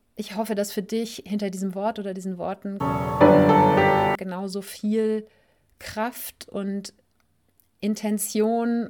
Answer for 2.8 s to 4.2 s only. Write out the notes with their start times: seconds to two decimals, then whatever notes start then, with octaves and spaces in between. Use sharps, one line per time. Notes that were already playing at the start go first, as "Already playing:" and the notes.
Already playing: E1 E2 C#3 F#3 C#4 A4 C#5
3.21 G1 F#2 D3 G3 D4 B4 D5
3.49 A4
3.77 G4